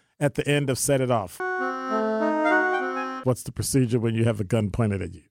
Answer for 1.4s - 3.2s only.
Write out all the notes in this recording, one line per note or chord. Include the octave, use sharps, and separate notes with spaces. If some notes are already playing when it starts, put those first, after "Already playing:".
Already playing: F#4
C4
A3
D#4
F5
F#4 F#5
G5
C4
G#5